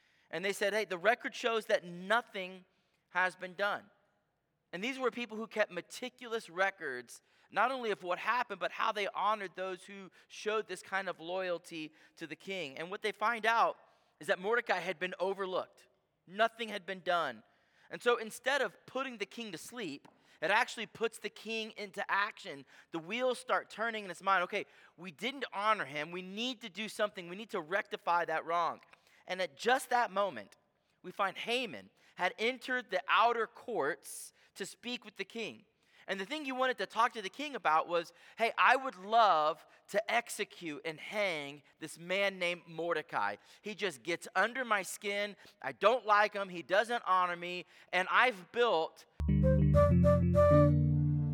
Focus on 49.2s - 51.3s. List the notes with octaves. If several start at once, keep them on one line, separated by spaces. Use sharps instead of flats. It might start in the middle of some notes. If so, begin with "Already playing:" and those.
Already playing: D2
D3 G3
D2 C5
D3 G3
F2 D5
C3 F3
F2 D5
C3 F3
F2 D5
D3 A#3 D4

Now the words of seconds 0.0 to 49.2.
And they said, Hey, the record shows that nothing has been done. And these were people who kept meticulous records, not only of what happened, but how they honored those who showed this kind of loyalty to the king. And what they find out is that Mordecai had been overlooked, nothing had been done. And so instead of putting the king to sleep, it actually puts the king into action. The wheels start turning in his mind. Okay, we didn't honor him. We need to do something. We need to rectify that wrong. And at just that moment, we find Haman had entered the outer courts to speak with the king. And the thing he wanted to talk to the king about was hey, I would love to execute and hang this man named Mordecai. He just gets under my skin. I don't like him. He doesn't honor me. And I've built